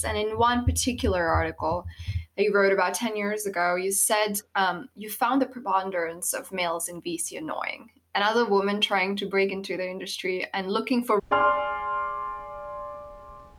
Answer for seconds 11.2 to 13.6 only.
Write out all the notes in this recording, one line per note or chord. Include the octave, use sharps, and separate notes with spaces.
G#4 D5 G#5 C6 F6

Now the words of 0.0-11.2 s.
And in one particular article, that you wrote about 10 years ago, you said um, you found the preponderance of males in VC annoying another woman trying to break into the industry and looking for